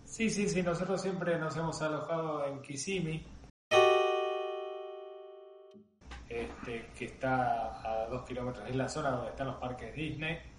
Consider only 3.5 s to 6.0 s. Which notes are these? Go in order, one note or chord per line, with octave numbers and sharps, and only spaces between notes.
F#4 G4 A4 D#5